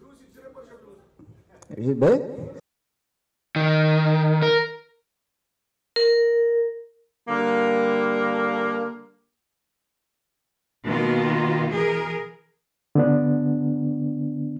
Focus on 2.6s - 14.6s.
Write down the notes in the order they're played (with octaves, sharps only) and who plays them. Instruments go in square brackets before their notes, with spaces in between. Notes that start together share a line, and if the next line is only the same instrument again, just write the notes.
[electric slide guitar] D#3
A#4
[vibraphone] A#4
[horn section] D3 G3 A#3
[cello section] B2 D#3 A#3 F4
E3 G#4 A#4
[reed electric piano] D3 B3 D4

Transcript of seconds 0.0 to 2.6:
باهي